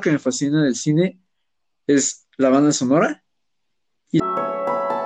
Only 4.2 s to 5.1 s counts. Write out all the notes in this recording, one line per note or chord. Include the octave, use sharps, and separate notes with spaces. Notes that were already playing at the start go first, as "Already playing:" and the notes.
Already playing: F#3 A3 C#4 E5
C#5
B5
A5